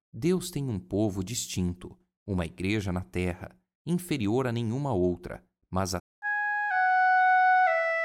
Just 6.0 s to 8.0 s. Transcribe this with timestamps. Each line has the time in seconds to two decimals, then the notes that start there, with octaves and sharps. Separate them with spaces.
6.24 G#5
6.72 F#5
7.67 E5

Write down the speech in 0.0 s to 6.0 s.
Deus tem um povo distinto, uma igreja na terra, inferior a nenhuma outra, mas a